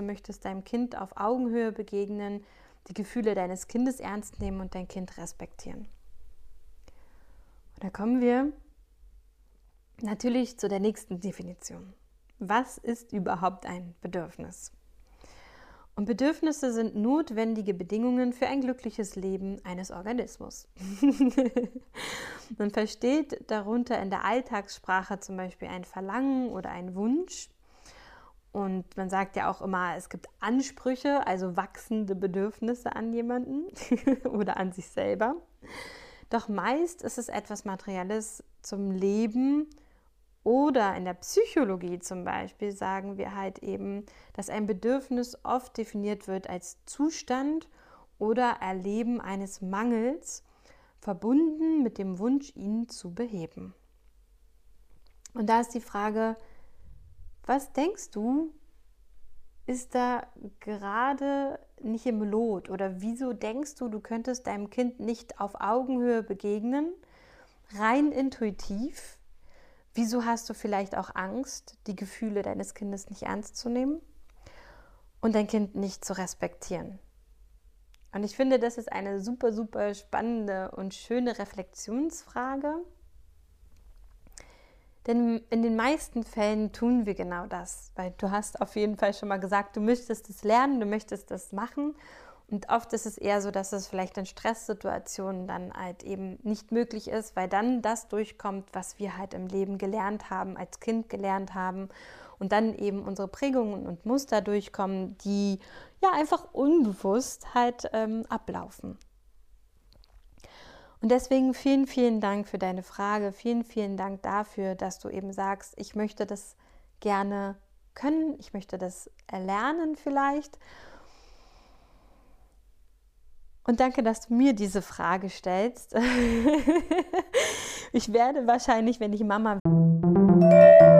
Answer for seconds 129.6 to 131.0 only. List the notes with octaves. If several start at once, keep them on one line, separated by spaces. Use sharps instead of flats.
E3
F3
G3
F3
E5
D5
E5
E3 D5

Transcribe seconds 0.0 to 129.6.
du möchtest deinem Kind auf Augenhöhe begegnen, die Gefühle deines Kindes ernst nehmen und dein Kind respektieren. Und da kommen wir natürlich zu der nächsten Definition. Was ist überhaupt ein Bedürfnis? Und Bedürfnisse sind notwendige Bedingungen für ein glückliches Leben eines Organismus. Man versteht darunter in der Alltagssprache zum Beispiel ein Verlangen oder ein Wunsch. Und man sagt ja auch immer, es gibt Ansprüche, also wachsende Bedürfnisse an jemanden oder an sich selber. Doch meist ist es etwas Materielles zum Leben oder in der Psychologie zum Beispiel sagen wir halt eben, dass ein Bedürfnis oft definiert wird als Zustand oder Erleben eines Mangels, verbunden mit dem Wunsch, ihn zu beheben. Und da ist die Frage, was denkst du, ist da gerade nicht im Lot? Oder wieso denkst du, du könntest deinem Kind nicht auf Augenhöhe begegnen, rein intuitiv? Wieso hast du vielleicht auch Angst, die Gefühle deines Kindes nicht ernst zu nehmen und dein Kind nicht zu respektieren? Und ich finde, das ist eine super, super spannende und schöne Reflexionsfrage. Denn in den meisten Fällen tun wir genau das, weil du hast auf jeden Fall schon mal gesagt, du möchtest es lernen, du möchtest es machen und oft ist es eher so, dass es vielleicht in Stresssituationen dann halt eben nicht möglich ist, weil dann das durchkommt, was wir halt im Leben gelernt haben, als Kind gelernt haben und dann eben unsere Prägungen und Muster durchkommen, die ja einfach unbewusst halt ähm, ablaufen. Und deswegen vielen, vielen Dank für deine Frage. Vielen, vielen Dank dafür, dass du eben sagst, ich möchte das gerne können, ich möchte das erlernen vielleicht und danke, dass du mir diese Frage stellst. ich werde wahrscheinlich, wenn ich Mama